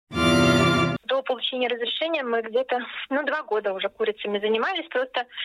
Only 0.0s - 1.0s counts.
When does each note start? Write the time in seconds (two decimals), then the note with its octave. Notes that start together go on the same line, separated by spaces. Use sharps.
0.13 E2 G2 C3 F4 D6 F6